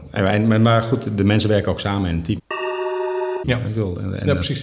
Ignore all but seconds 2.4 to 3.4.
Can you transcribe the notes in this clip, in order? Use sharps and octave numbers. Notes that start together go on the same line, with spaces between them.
F#4 G4 D#5 A5 A#5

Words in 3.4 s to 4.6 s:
Ja. Ik wil- en, en Ja, precies.